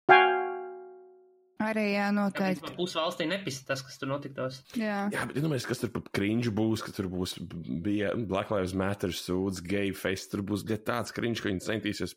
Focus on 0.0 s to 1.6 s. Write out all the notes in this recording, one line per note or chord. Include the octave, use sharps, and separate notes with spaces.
F#4 F5 G5 G#5